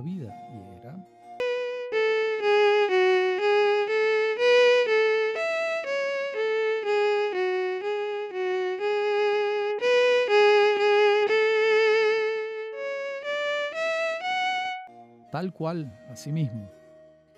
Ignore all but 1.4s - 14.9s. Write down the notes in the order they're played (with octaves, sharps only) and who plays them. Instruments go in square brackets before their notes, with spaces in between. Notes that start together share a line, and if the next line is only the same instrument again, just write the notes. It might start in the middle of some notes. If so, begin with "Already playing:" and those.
Already playing: [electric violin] B4
A4
G#4
F#4
G#4
A4
B4
A4
E5
C#5
A4
G#4
F#4
G#4
F#4
G#4
B4
G#4
G#4
A4
C#5
D5
E5
F#5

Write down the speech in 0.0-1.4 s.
vida y era